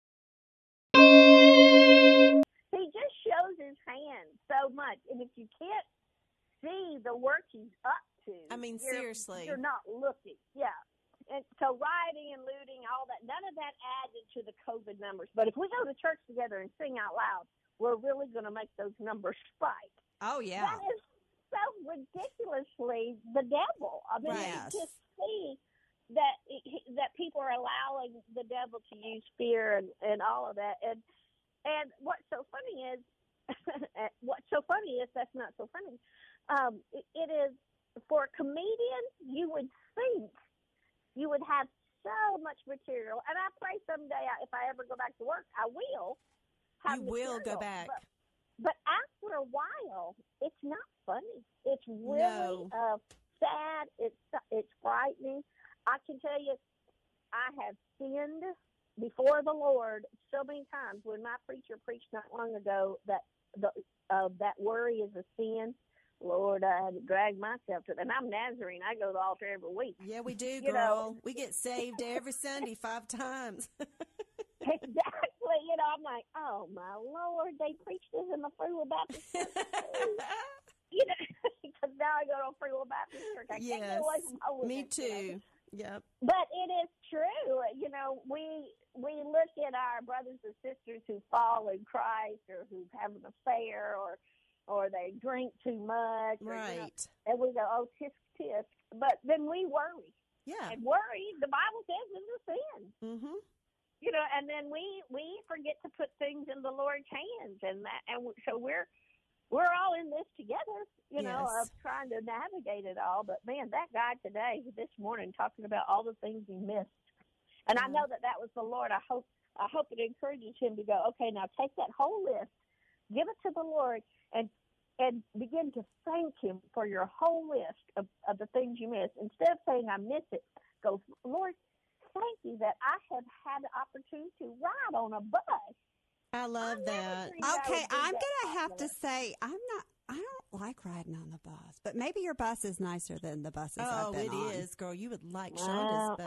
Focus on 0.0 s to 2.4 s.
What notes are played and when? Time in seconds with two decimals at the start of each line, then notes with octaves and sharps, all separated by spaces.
0.95 C#4 C5 D#5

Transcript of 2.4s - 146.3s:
He just shows his hand so much, and if you can't see the work he's up to, I mean, you're- seriously. you're not looking. Yeah. And so rioting and looting, all that, none of that added to the COVID numbers. But if we go to church together and sing out loud, we're really going to make those numbers spike. Oh yeah. That is so ridiculously the devil. I mean, Right. you just see that that people are allowing the devil to use fear and, and all of that. And and what's so funny is, what's so funny is that's not so funny. Um, it, it is for a comedian. You would think you would have so much material, and I pray someday I- if I ever go back to work, I will. Have You will go back. But- but after a while, it's not funny. It's really No. uh, sad. It's it's frightening. I can tell you, I have sinned before the Lord so many times when my preacher preached not long ago that the uh, that worry is a sin. Lord, I had to drag myself to. And I'm Nazarene. I go to the altar every week. Yeah, we do, You girl. know- we get saved every Sunday five times. exactly. You know, I'm like, oh my Lord, they preach this in the Free Will Baptist Church. you know, because now I go to a Free Will Baptist Church. I can't yes. get away from. Me you know. too. Yep. But it is true. You know, we we look at our brothers and sisters who fall in Christ or who have an affair or or they drink too much. Or, you know, Right. and we go, oh, tisk tisk. But then we worry. Yeah. And worry, the Bible says, is a sin. Mm-hmm. You know, and then we we forget to put things in the Lord's hands, and that, and so we're we're all in this together. You know, of trying to navigate it all. But man, that guy today, this morning, talking about all the things he missed, and I know that that was the Lord. I hope I hope it encourages him to go. Okay, now take that whole list, give it to the Lord, and and begin to thank Him for your whole list of, of the things you missed. Instead of saying I miss it, go Lord. Thank you that I have had the opportunity to ride on a bus. I love I that. dreamed I would Okay, I'm that gonna have to say I'm not. I don't like riding on the bus, but maybe your bus is nicer than the buses I've Oh, been it on. is, girl. You would like Well, Chonda's bus.